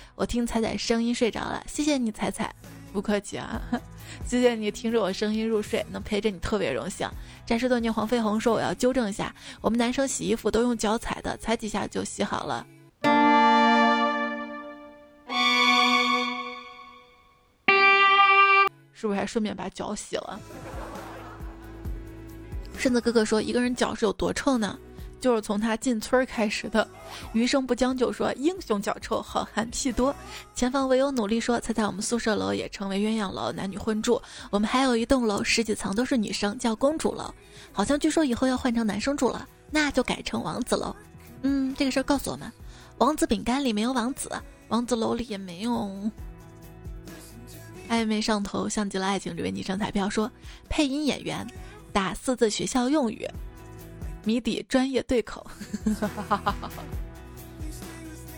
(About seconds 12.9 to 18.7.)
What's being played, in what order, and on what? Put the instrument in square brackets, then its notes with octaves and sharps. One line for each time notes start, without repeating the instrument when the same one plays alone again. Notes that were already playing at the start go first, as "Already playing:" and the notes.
[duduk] A#3 [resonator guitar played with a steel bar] D4 [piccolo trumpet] D5
[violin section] B3 C#6 D6
[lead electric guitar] G4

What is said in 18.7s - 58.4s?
是不是还顺便把脚洗了？”顺子哥哥说：“一个人脚是有多臭呢？就是从他进村开始的。”余生不将就说：“英雄脚臭，好汉屁多。”前方唯有努力说：“猜猜我们宿舍楼也成为鸳鸯楼，男女混住。我们还有一栋楼，十几层都是女生，叫公主楼。好像据说以后要换成男生住了，那就改成王子楼。嗯，这个事儿告诉我们。”王子饼干里没有王子，王子楼里也没有。暧昧上头像极了爱情，这位昵称彩票说，配音演员，打四字学校用语，谜底专业对口。